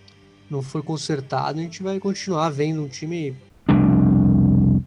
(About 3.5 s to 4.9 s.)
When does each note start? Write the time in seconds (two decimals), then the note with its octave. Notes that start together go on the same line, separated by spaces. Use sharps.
3.69 F1 C2 B2 D4